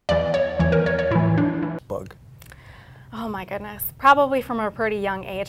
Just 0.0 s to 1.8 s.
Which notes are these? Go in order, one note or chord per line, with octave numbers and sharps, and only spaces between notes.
E2 E3 D5
C#5
E2 E3 C#5
A#4
C#5
C#5
A2 E3 E4
D4
E3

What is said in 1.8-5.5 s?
bug? Oh my goodness. Probably from a pretty young age.